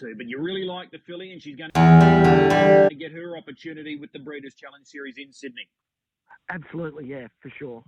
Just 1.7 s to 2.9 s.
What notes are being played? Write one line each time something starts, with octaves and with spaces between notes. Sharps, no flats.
E2
G3
D3
G3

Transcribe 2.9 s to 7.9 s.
to get her opportunity with the Breeders' Challenge Series in Sydney. Absolutely, yeah, for sure.